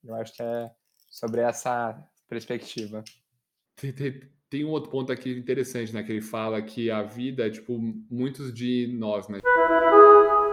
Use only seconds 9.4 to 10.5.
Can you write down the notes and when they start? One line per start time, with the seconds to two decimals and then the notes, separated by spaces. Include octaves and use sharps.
9.46 B4
9.57 E4
9.69 E4
9.80 E4
9.92 G#4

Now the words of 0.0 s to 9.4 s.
Eu acho que é sobre essa perspectiva. Tem, tem, tem um outro ponto aqui interessante, né? Que ele fala que a vida, tipo, muitos de nós, né?